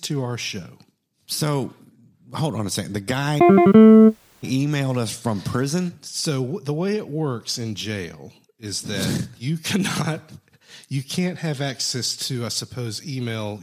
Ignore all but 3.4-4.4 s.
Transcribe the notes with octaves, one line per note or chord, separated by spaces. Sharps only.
F4
G3
F4
G3
A3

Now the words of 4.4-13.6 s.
emailed us from prison. So w- the way it works in jail is that you cannot, you can't have access to, I suppose, email